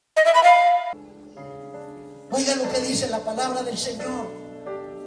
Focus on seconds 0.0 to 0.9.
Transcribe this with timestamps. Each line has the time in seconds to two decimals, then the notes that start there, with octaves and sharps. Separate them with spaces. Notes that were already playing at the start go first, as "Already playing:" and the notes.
0.17 D#5
0.26 E5
0.35 B5
0.44 F5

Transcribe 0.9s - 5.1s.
Oiga lo que dice la palabra del Señor.